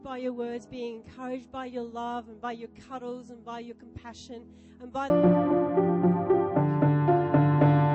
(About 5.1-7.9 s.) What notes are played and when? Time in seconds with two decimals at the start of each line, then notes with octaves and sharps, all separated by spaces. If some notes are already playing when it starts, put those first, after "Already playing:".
Already playing: F3 D4
5.23 F3
5.50 D4
5.77 G4
6.03 F3
6.30 G4
6.56 D3
6.82 D3
7.08 F4
7.34 D3
7.61 D3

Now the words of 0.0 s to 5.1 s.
by your words, being encouraged by your love and by your cuddles and by your compassion and by